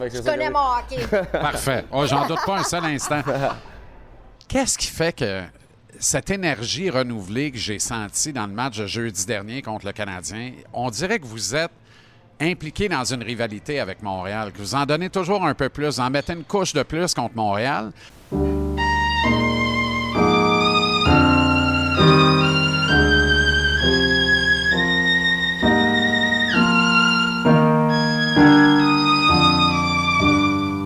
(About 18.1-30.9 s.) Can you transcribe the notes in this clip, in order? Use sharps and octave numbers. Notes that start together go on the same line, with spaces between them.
D2 D3 G3
A#5
A#2 G#3 D#4 A#4 C6
G#2 F3 A#3 D#4 G#4 D6
D#6
F2 D3 F3 C4 F6
D#3 G3 C4 D#6
F6
D2 D3 G#3 G6
C3 F3 C4 G4 C5 G#6
F3 C4 F4 A#4 A#6
G#2 G3 A#3 D#4 A#6
F3 A#3 F4 F6
D#3 A#3 D#4 A#4
G#6
D3 G3 D4 G4 A#4
D#6
F2 D3 F3
D6
G2 D3 G3 D4